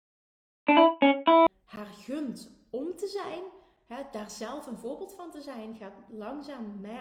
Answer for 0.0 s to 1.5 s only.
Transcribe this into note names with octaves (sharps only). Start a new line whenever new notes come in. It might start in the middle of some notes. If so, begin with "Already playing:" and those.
D4
E4
C#4
E4